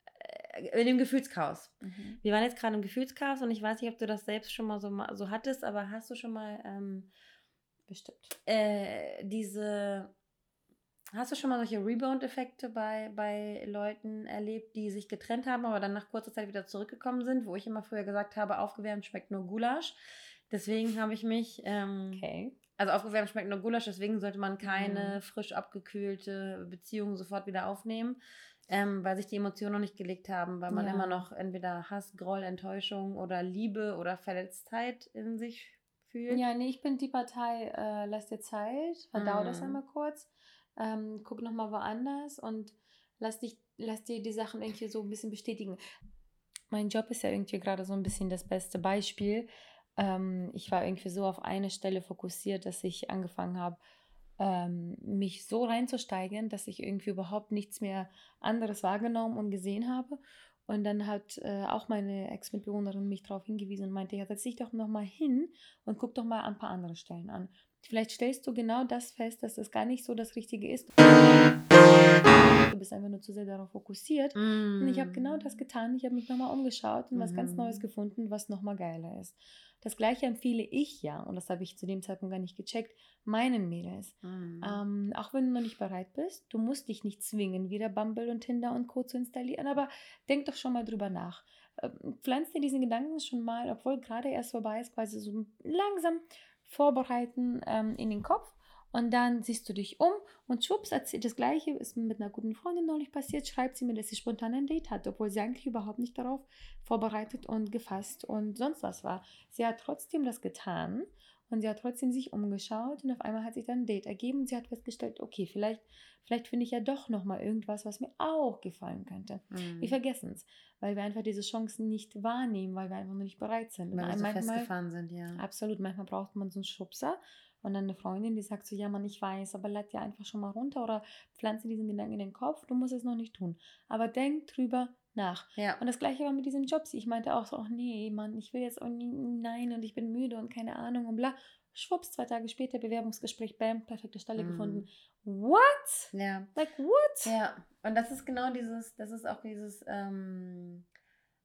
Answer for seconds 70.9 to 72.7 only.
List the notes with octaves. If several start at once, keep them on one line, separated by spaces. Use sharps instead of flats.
D3 D#3 B3 D#4
D#3 F3 D#4 C5
D#2 A2 C#3 G#4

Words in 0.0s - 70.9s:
in dem Gefühlschaos. Mhm. Wir waren jetzt gerade im Gefühlschaos und ich weiß nicht, ob du das selbst schon mal so, so hattest, aber hast du schon mal ähm, Bestimmt. äh, diese Hast du schon mal solche Rebound-Effekte bei, bei Leuten erlebt, die sich getrennt haben, aber dann nach kurzer Zeit wieder zurückgekommen sind, wo ich immer früher gesagt habe, aufgewärmt schmeckt nur Gulasch. Deswegen habe ich mich, ähm, Okay. also aufgewärmt schmeckt nur Gulasch, deswegen sollte man keine Mhm. frisch abgekühlte Beziehung sofort wieder aufnehmen, ähm, weil sich die Emotionen noch nicht gelegt haben, weil man Ja. immer noch entweder Hass, Groll, Enttäuschung oder Liebe oder Verletztheit in sich fühlt. Ja, nee, ich bin die Partei, äh, lass dir Zeit, verdau das Mhm. einmal kurz, ähm, guck nochmal woanders und lass, dich, lass dir die Sachen irgendwie so ein bisschen bestätigen. Mein Job ist ja irgendwie gerade so ein bisschen das beste Beispiel. Ähm, ich war irgendwie so auf eine Stelle fokussiert, dass ich angefangen habe, ähm, mich so reinzusteigen, dass ich irgendwie überhaupt nichts mehr anderes wahrgenommen und gesehen habe. Und dann hat äh, auch meine Ex-Mitbewohnerin mich darauf hingewiesen und meinte, ja, setz dich doch nochmal hin und guck doch mal ein paar andere Stellen an. Vielleicht stellst du genau das fest, dass das gar nicht so das Richtige ist.